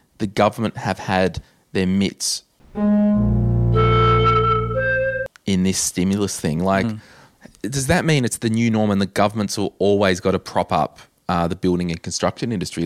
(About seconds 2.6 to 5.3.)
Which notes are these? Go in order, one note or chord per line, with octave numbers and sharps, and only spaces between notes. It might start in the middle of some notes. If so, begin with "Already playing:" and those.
G#3
A#1
A4
C5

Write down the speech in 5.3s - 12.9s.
in this stimulus thing. Like, does that mean it's the new norm and the government's al- always got to prop up uh, the building and construction industry?